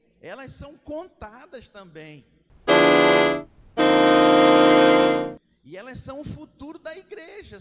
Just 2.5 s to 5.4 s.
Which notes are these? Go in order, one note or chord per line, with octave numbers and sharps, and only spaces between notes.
D3 F3 B3 D4 E4 G#4
D3 F3 A#3 C4 D#4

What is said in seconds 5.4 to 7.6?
E elas são o futuro da igreja.